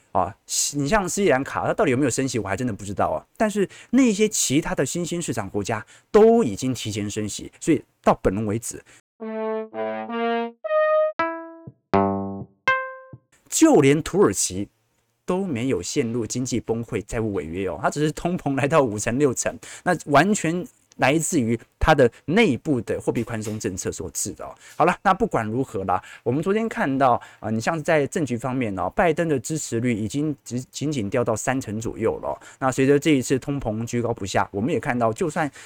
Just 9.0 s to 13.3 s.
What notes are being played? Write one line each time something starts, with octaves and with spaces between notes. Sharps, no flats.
A3
A2
A#3
D#5
E4
G2
C5